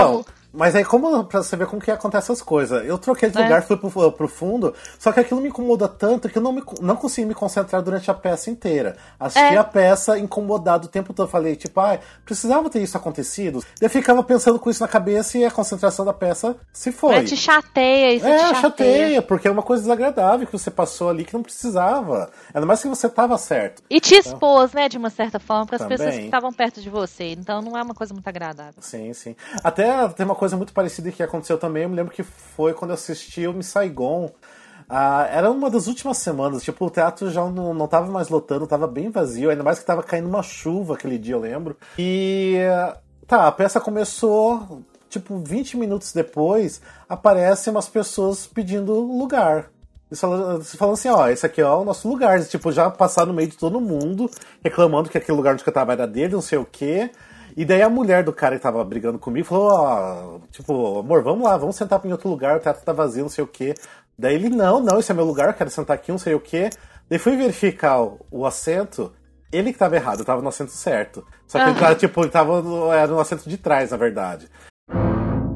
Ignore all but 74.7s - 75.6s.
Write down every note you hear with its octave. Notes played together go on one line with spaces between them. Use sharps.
A1 F2 C#3 E3 F#3 C4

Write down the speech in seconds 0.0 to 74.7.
como- Mas aí, como pra você ver como que acontece as coisas? Eu troquei de É. lugar, fui pro, pro fundo, só que aquilo me incomoda tanto que eu não, me, não consegui me concentrar durante a peça inteira. Assisti É. a peça incomodado o tempo todo. Falei, tipo, ai, precisava ter isso acontecido. Eu ficava pensando com isso na cabeça e a concentração da peça se foi. Mas te chateia, isso É, te chateia. chateia, porque é uma coisa desagradável que você passou ali que não precisava. Ainda mais que você tava certo. E te expôs, né, de uma certa forma, para as pessoas que estavam perto de você. Então não é uma coisa muito agradável. Sim, sim. Até tem uma coisa muito parecida que aconteceu também. Eu me lembro que foi quando eu assisti o Miss Saigon. Ah, era uma das últimas semanas, tipo, o teatro já não, não tava mais lotando, tava bem vazio, ainda mais que tava caindo uma chuva aquele dia, eu lembro. E tá, a peça começou, tipo, 20 minutos depois, aparecem umas pessoas pedindo lugar. Eles falam, assim, ó, esse aqui é o nosso lugar. Tipo, já passaram no meio de todo mundo, reclamando que aquele lugar onde eu tava era dele, não sei o quê. E daí a mulher do cara que tava brigando comigo falou, ó, tipo, amor, vamos lá, vamos sentar em outro lugar, o teatro tá vazio, não sei o quê. Daí ele, não, não, esse é meu lugar, eu quero sentar aqui, não sei o quê. Daí fui verificar o, o assento, ele que tava errado, eu tava no assento certo. Só que ele tava, tipo, ele tava no, era no assento de trás, na verdade.